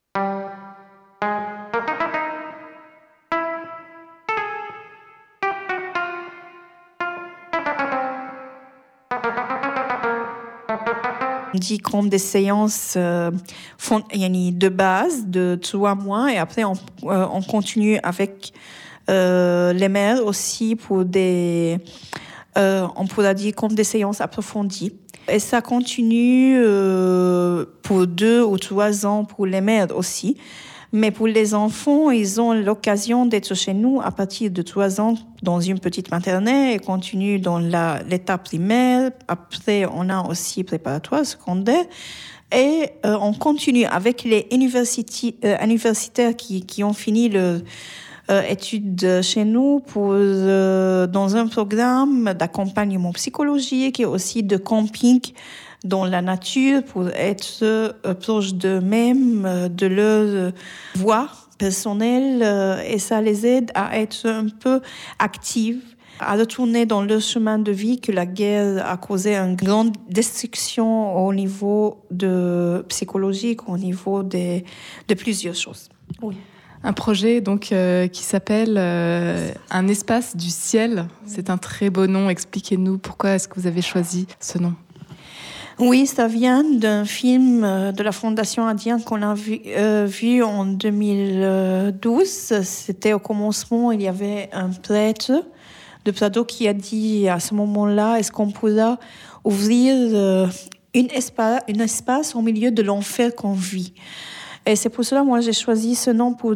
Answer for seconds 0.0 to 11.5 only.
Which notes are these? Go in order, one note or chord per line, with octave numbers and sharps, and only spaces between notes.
G3
G#3
A#3
D#4
E4
D#4
E4
A4
G#4
G4
F#4
F4
F4
E4
D4
C#4
C4
B3
A#3
B3
C4
C#4
C4
B3
A#3
A3
A#3
B3
C4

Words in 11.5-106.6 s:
dit, comme des séances euh, de base de trois mois et après on, euh, on continue avec les mères aussi pour des, on pourrait dire comme des séances approfondies. Et ça continue pour deux ou trois ans pour les mères aussi. Mais pour les enfants, ils ont l'occasion d'être chez nous à partir de trois ans dans une petite maternelle et continuent dans l'état primaire. Après, on a aussi préparatoire secondaire. Et euh, on continue avec les euh, universitaires qui, qui ont fini leur euh, études chez nous pour, dans un programme d'accompagnement psychologique et aussi de camping dans la nature pour être euh, proche d'eux-mêmes, euh, de leur euh, voix personnelle, et ça les aide à être un peu actifs à retourner dans leur chemin de vie que la guerre a causé une grande destruction au niveau de psychologique, au niveau de, de plusieurs choses. Oui. Un projet donc qui s'appelle Un espace du ciel. C'est un très beau nom. Expliquez-nous pourquoi est-ce que vous avez choisi ce nom. Oui, ça vient d'un film euh, de la Fondation Indien qu'on a vu, euh, en 2012. C'était au commencement, il y avait un prêtre de Prado qui a dit à ce moment-là, est-ce qu'on pourra ouvrir euh, une espace, un espace au milieu de l'enfer qu'on vit? Et c'est pour cela, moi, j'ai choisi ce nom pour